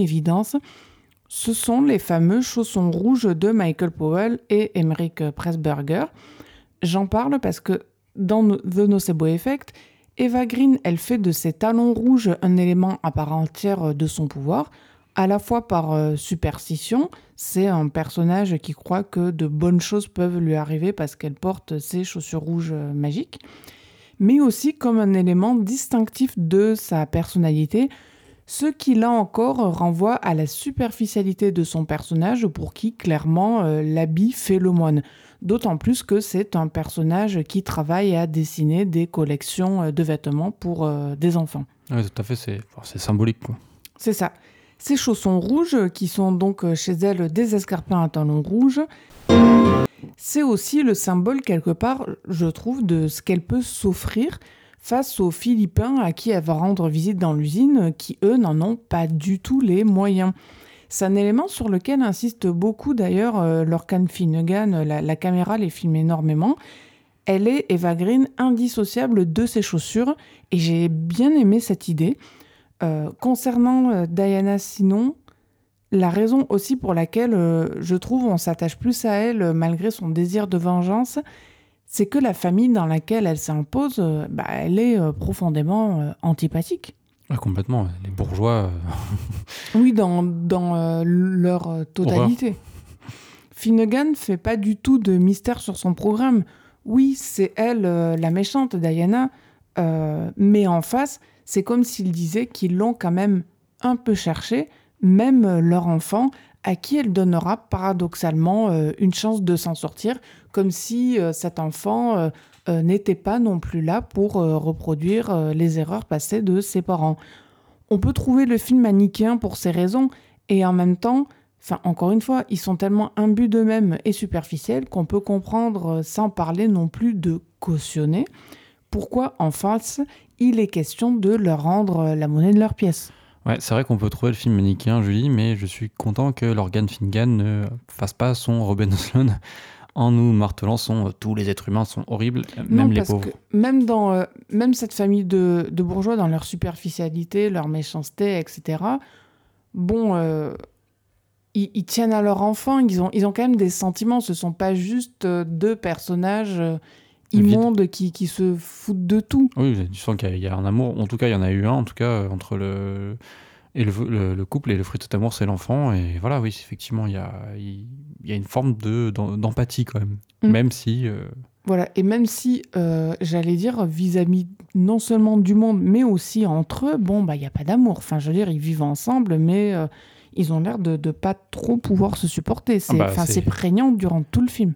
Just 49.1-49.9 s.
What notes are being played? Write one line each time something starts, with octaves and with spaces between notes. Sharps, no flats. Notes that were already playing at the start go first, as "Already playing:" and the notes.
D3 G3 A#3 E4 C5
C3 G3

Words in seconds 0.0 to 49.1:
évidence, ce sont les fameux chaussons rouges de Michael Powell et Emmerich Pressburger. J'en parle parce que dans The Nocebo Effect, Eva Green, elle fait de ses talons rouges un élément à part entière de son pouvoir, à la fois par euh, superstition, c'est un personnage qui croit que de bonnes choses peuvent lui arriver parce qu'elle porte ses chaussures rouges euh, magiques, mais aussi comme un élément distinctif de sa personnalité, ce qui là encore renvoie à la superficialité de son personnage pour qui clairement euh, l'habit fait le moine. D'autant plus que c'est un personnage qui travaille à dessiner des collections euh, de vêtements pour euh, des enfants. Oui, tout à fait, c'est symbolique. C'est ça. Ces chaussons rouges, qui sont donc euh, chez elle des escarpins à talons rouges,